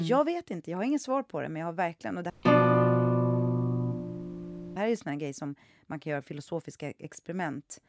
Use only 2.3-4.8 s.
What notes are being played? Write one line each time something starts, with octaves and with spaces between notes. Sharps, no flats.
B2 F3 D4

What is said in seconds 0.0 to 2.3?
Jag vet inte, jag har inget svar på det, men jag har verkligen, och det